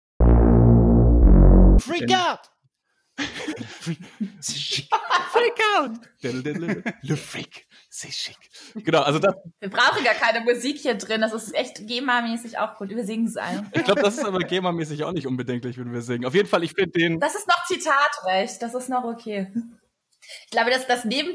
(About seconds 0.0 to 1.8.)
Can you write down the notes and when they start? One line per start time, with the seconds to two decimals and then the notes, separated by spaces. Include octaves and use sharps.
0.20 A#1
1.21 F#1